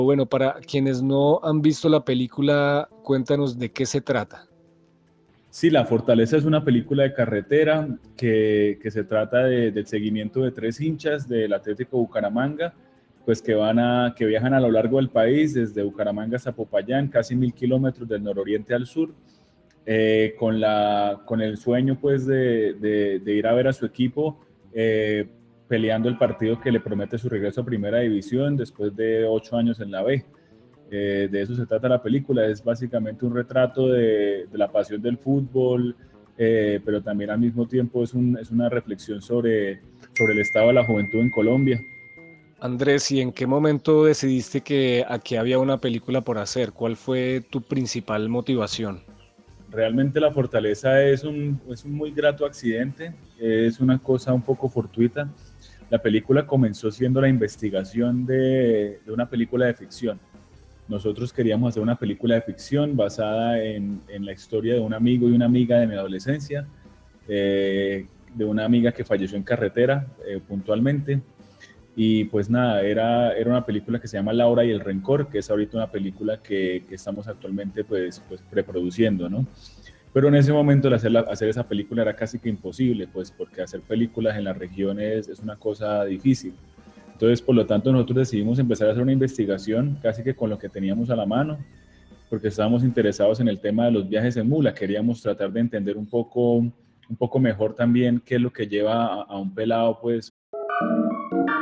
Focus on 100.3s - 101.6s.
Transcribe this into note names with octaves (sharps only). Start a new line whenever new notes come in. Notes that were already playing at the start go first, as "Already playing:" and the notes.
G#4 E5
F5 D6 D#6 F#6
F#3 A3 A#3 D#4 D5 E5
C#6
F#3 C#4 E4 A#4 F5
D#4 A#5 D6 F6 G6 A6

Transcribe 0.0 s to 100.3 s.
bueno, para quienes no han visto la película, cuéntanos de qué se trata. Sí, La Fortaleza es una película de carretera que, se trata del seguimiento de tres hinchas del Atlético Bucaramanga, pues que, van a, que viajan a lo largo del país, desde Bucaramanga hasta Popayán, casi mil kilómetros del nororiente al sur, eh, con, la, con el sueño pues de, ir a ver a su equipo eh, peleando el partido que le promete su regreso a Primera División después de ocho años en la B. Eh, de eso se trata la película, es básicamente un retrato de, la pasión del fútbol, pero también al mismo tiempo es, es, una reflexión sobre, sobre el estado de la juventud en Colombia. Andrés, ¿y en qué momento decidiste que aquí había una película por hacer? ¿Cuál fue tu principal motivación? Realmente La Fortaleza es un, es un muy grato accidente, es una cosa un poco fortuita. La película comenzó siendo la investigación de, de una película de ficción nosotros queríamos hacer una película de ficción basada en, la historia de un amigo y una amiga de mi adolescencia, eh, de una amiga que falleció en carretera eh, puntualmente. Y pues nada, era, era una película que se llama Laura y el Rencor, que es ahorita una película que, estamos actualmente pues, pues preproduciendo, ¿no? Pero en ese momento hacer, hacer esa película era casi que imposible, pues porque hacer películas en las regiones es una cosa difícil. Entonces, por lo tanto, nosotros decidimos empezar a hacer una investigación casi que con lo que teníamos a la mano, porque estábamos interesados en el tema de los viajes en mula. Queríamos tratar de entender un poco, un poco mejor también qué es lo que lleva a, un pelado, pues,